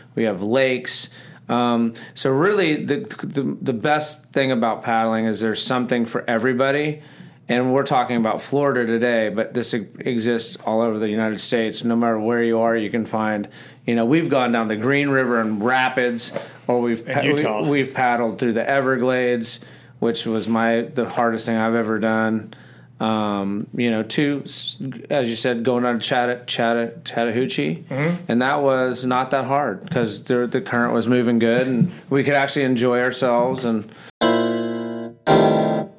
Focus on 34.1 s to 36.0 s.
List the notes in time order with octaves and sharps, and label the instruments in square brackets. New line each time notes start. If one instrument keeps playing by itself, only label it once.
[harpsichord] A#2 E4 C5 B5
A2 C3 D#3 F3 G3 D#4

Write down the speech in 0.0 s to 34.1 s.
we have lakes. Um, so really the, the the best thing about paddling is there's something for everybody and we're talking about Florida today, but this exists all over the United States. No matter where you are, you can find. You know, we've gone down the Green River and Rapids, or we've Utah. we, have paddled through the Everglades, which was my the hardest thing I've ever done. Um, you know, to as you said, going on Chatta, Chatta, Chattahoochee, Mm-hmm. and that was not that hard because the, the current was moving good, and we could actually enjoy ourselves and.